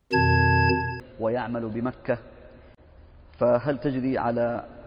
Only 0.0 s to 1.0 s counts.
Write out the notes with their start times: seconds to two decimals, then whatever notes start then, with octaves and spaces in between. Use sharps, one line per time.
0.12 F2 B2 D#3 A5 G#6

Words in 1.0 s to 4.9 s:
ويعمل بمكة فهل تجري على